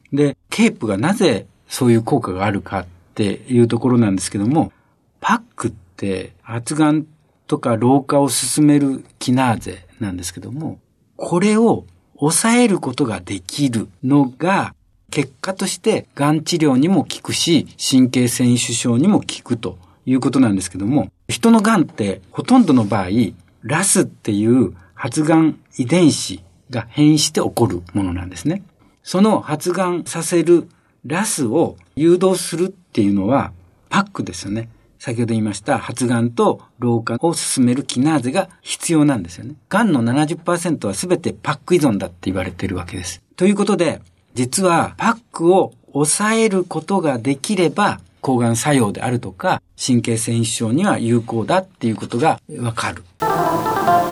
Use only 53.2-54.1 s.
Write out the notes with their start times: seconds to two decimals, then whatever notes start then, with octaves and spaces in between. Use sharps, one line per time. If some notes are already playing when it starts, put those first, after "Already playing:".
53.22 E3 A4
53.30 G4
53.38 E3 F4
53.46 E4
53.54 A2
53.66 A4
53.71 A2
53.76 G4
53.87 F3 F4